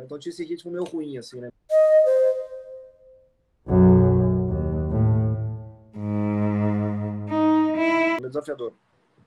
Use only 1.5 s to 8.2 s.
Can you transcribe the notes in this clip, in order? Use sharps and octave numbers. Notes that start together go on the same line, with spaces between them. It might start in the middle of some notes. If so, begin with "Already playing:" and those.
D#5
C5
B1 F#2
D#2
A2
G#2
D#4
E4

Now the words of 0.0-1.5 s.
Então, tinha esse ritmo meio ruim, assim, né?